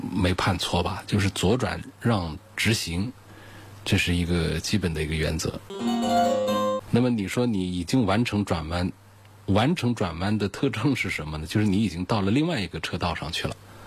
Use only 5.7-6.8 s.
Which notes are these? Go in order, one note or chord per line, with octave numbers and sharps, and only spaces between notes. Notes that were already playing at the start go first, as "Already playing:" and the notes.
Already playing: G3
A#2
F#5
G#2 F#5
F5
F#5
G#2 C#5
G#2 C5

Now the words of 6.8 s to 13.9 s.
那么你说你已经完成转弯，完成转弯的特征是什么呢？就是你已经到了另外一个车道上去了，